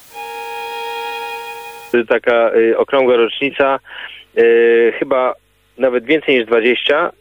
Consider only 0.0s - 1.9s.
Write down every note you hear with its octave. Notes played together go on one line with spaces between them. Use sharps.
A#4 G#5